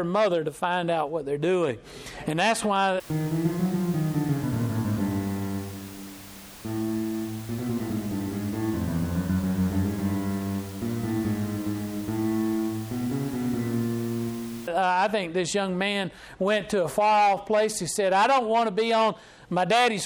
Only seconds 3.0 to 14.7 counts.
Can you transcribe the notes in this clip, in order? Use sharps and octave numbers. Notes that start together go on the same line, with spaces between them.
D#3
E3
F3
F#3
F3
D#3
D3
C#3
B2
A2
A#2
A2
G#2
G2
A2
A#2
B2
A#2
A2
G#2
G2
G#2
A2
F2
E2
F2
F#2
F#2
F#2
F#2
G2
G#2
G2
A#2
A2
G#2
G#2
A2
B2
C#3
B2
A#2